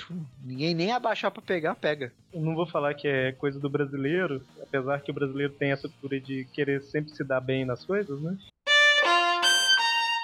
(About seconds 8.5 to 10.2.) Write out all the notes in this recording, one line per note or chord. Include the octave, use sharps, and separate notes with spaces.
D5
F4
G6
A#5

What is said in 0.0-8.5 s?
Tipo, ninguém nem abaixar pra pegar, pega. Eu não vou falar que é coisa do brasileiro, apesar que o brasileiro tem essa cultura de querer sempre se dar bem nas coisas, né?